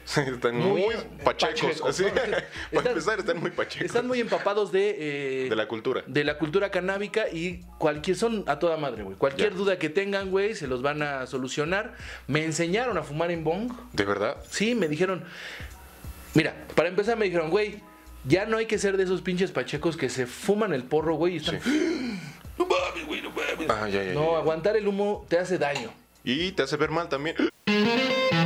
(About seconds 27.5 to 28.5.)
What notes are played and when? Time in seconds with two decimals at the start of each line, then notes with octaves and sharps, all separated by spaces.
27.68 G#3
27.85 A#3
27.97 C4
28.10 C5
28.32 E3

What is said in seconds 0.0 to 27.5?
están Muy muy, pachecos. pachecos. ¿no? Para Están- empezar, están muy pachecos. Están muy empapados de... eh, De la cultura. de la cultura canábica y cualquier son a toda madre, güey. Cualquier Ya. duda que tengan, güey, se los van a solucionar. Me enseñaron a fumar en bong. ¿De verdad? Sí, me dijeron. Mira, para empezar me dijeron, güey, ya no hay que ser de esos pinches pachecos que se fuman el porro, güey, y están. No mames, güey, no mames. Ah, ya, ya, no, aguantar el humo te hace daño Y te hace ver mal también.